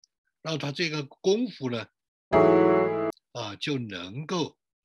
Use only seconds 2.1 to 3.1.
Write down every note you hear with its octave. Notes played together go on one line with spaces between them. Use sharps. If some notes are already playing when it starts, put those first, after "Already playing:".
G#2 E3 F#3 A3 E4 G#4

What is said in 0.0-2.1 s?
让他这个功夫呢，